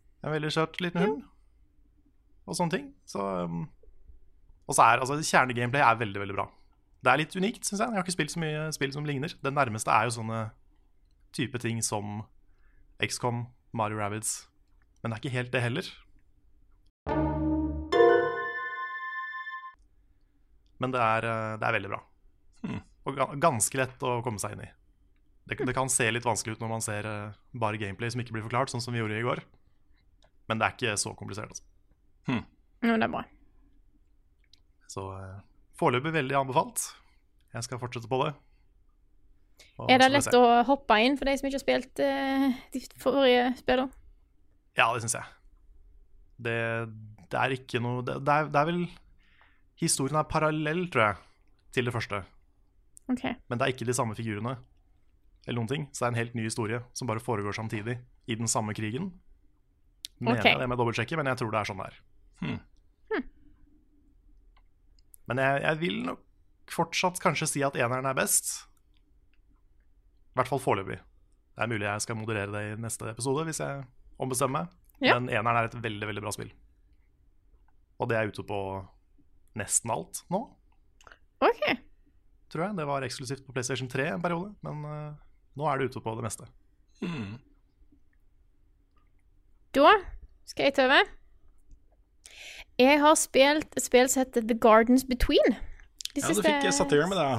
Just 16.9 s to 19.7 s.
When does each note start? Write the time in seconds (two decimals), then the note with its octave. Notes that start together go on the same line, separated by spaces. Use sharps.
17.07 D2 D4 D#4
17.92 F4 A#4 B4 C6 A6
18.09 F#6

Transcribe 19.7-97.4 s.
Men det er, eh, det er veldig bra. Hmm. Og ganske lett å komme seg inn i. Det, det, kan se litt vanskelig ut når man ser eh, bare gameplay som ikke blir forklart, sånn som vi gjorde i går. Men det er ikke så komplisert, altså. Hmm. Jo, det er bra. Så uh, foreløpig veldig anbefalt. Jeg skal fortsette på det. Og er det lett å hoppe inn for de som ikke har spilt uh, de forrige spillene? Ja, det syns jeg. Det, det, er ikke noe det, det, er, det, er, vel Historien er parallell, tror jeg, til det første. Okay. Men det er ikke de samme figurene eller noen ting. Så det er en helt ny historie som bare foregår samtidig i den samme krigen. Mener okay. jeg det med dobbeltsjekke, men jeg tror det er sånn det er. Hmm. Hmm. Men jeg, jeg, vil nok fortsatt kanskje si at eneren er best. I hvert fall foreløpig. Det er mulig jeg skal moderere det i neste episode hvis jeg ombestemmer meg. Ja. Men eneren er et veldig, veldig bra spill. Og det er ute på nesten alt nå. Ok. Tror jeg. Det var eksklusivt på PlayStation 3 en periode, men uh, nå er det ute på det meste. Mm. Da skal jeg ta over. Jeg har spilt et spill som heter The Gardens Between. De ja, du fikk satt i gang med det.